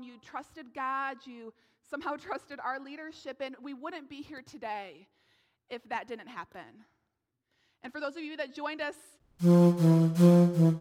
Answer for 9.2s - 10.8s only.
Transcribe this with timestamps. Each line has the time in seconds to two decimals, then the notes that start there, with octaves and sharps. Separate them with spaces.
9.41 F3
9.79 E3
10.17 F3
10.55 E3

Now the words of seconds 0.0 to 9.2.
You trusted God. You somehow trusted our leadership. And we wouldn't be here today if that didn't happen. And for those of you that joined us